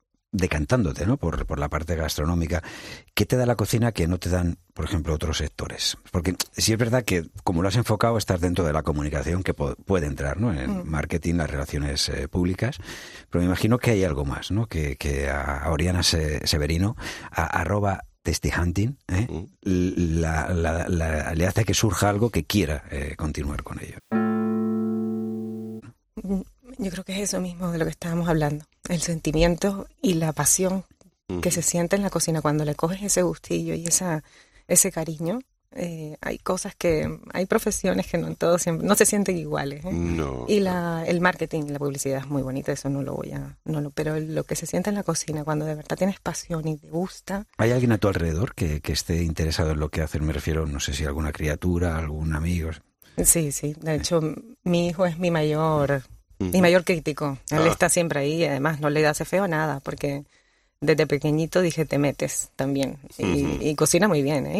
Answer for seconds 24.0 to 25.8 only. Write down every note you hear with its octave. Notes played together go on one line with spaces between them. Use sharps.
A2 F4